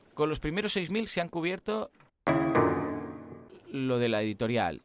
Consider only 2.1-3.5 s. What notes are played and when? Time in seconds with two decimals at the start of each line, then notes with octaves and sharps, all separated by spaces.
2.27 D#2 C#3 E4
2.55 F#2 A#2 D3 D#3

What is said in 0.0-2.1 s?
con los primeros 6.000 se han cubierto